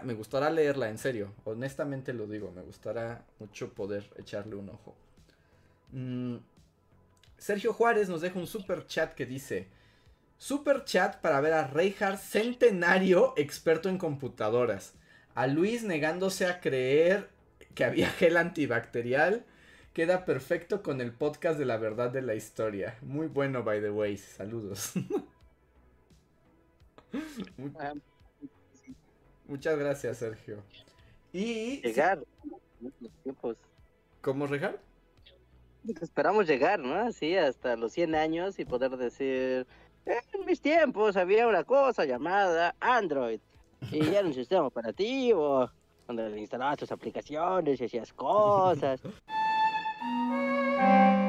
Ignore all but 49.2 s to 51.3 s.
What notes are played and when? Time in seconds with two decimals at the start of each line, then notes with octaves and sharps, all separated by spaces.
49.30 A5
50.00 B3 A#5
50.31 C#5
50.78 G3 C4 G5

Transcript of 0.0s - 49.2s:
Me gustará leerla, en serio. Honestamente lo digo, me gustará mucho poder echarle un ojo. Mm, Sergio Juárez nos deja un super chat que dice... Super chat para ver a Reinhardt centenario experto en computadoras. A Luis negándose a creer que había gel antibacterial. Queda perfecto con el podcast de la verdad de la historia. Muy bueno, by the way. Saludos. Muchas gracias, Sergio. Y. Llegar. ¿Cómo, Rejar? Esperamos llegar, ¿no? Así hasta los 100 años y poder decir, en mis tiempos había una cosa llamada Android. Y era un sistema operativo donde le instalabas tus aplicaciones y hacías cosas.